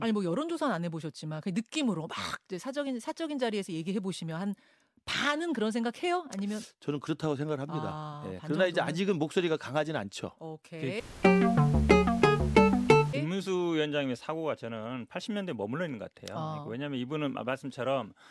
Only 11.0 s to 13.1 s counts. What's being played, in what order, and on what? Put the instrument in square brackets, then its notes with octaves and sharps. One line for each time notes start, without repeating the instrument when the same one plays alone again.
[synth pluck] F#3 [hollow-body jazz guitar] G4
[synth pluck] A#3
D3
D2
[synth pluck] F#3 [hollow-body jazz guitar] G#4
[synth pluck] A#3
[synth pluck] D3 [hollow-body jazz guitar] G#4
[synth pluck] D2
[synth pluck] G3 [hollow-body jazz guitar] A4
[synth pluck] B3
[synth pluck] D3 [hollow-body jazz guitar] A4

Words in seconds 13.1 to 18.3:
김문수 위원장님의 사고가 저는 80년대 머물러 있는 것 같아요. 아. 그러니까 왜냐하면 이분은 말씀처럼